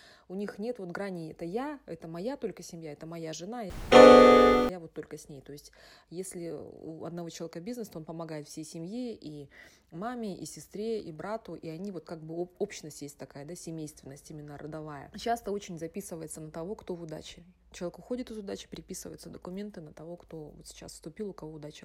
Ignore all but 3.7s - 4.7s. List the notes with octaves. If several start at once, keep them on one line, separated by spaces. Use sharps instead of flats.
B3 D4 F#4 G#4 A4 C5 D#5 C#6